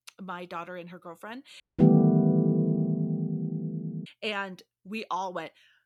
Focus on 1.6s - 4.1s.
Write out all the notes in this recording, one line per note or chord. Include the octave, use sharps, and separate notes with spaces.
D#3 E3 G3 A3 B3 G4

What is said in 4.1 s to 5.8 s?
and we all went,